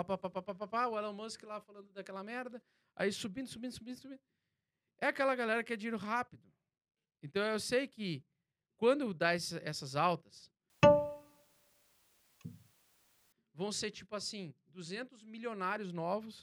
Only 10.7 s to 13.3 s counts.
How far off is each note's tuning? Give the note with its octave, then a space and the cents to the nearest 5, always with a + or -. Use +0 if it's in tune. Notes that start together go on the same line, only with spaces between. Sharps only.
D4 -5